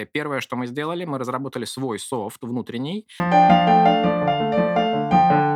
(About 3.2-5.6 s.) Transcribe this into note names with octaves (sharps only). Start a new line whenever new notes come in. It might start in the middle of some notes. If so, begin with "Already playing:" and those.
Already playing: F3
D4 G5
F3 F5
A3 G5
D4 F5
F3 D5
D3
F5
A3
D5
F3
A3 F5
D3
F3 G5
D3